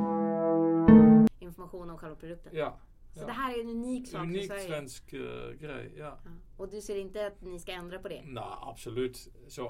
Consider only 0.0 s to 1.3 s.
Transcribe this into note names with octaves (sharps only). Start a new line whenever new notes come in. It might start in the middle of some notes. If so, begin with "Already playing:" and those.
Already playing: E3 G#3
D#3 A3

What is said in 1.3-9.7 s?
information om själva produkten? Ja, så det här är en unik sak Unik för svensk uh, grej, ja. Och du ser inte att ni ska ändra på det? Nej, absolut. Så